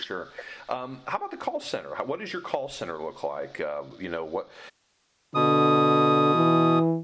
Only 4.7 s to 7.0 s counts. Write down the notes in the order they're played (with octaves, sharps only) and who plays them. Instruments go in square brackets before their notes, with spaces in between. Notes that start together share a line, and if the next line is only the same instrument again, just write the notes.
[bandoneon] B2 D#6 [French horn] D3
[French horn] E3